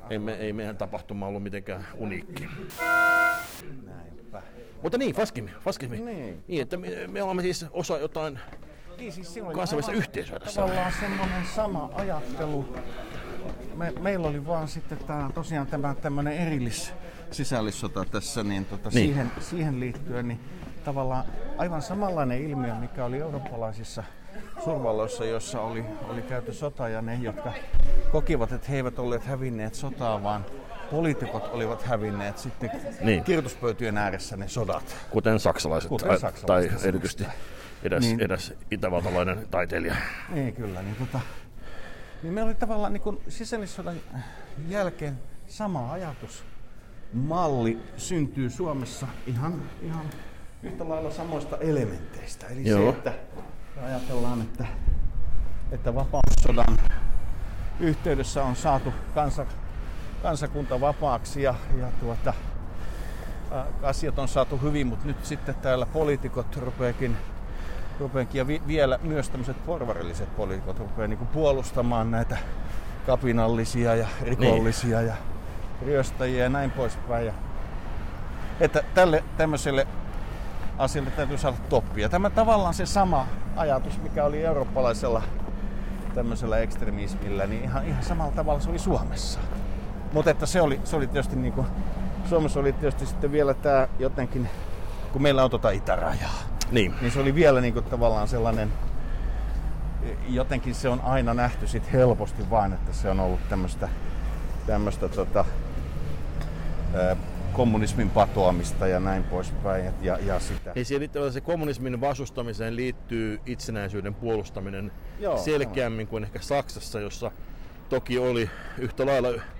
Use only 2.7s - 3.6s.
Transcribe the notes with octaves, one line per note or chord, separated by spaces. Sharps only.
E4 B4 F5